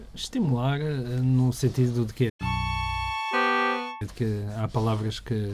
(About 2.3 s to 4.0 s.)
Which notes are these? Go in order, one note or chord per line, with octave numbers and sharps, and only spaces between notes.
B1 F#2 A5 C#6
B3 G4 C5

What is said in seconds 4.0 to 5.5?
De que há palavras que